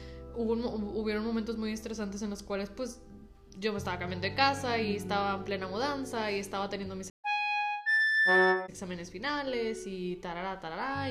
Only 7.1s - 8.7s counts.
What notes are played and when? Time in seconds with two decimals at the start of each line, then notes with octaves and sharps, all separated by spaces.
7.24 G#5
7.86 A6
8.28 F#3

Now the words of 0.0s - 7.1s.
hubo, hubieron momentos muy estresantes en los cuales, pues, yo me estaba cambiando de casa y estaba en plena mudanza y estaba teniendo mis